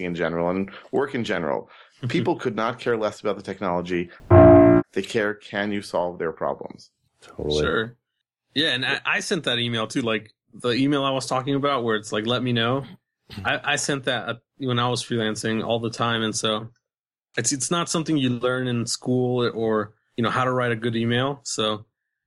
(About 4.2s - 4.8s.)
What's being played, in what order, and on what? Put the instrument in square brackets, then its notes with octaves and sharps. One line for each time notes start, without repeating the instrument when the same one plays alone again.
[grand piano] A#1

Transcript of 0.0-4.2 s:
in general and work in general. People could not care less about the technology.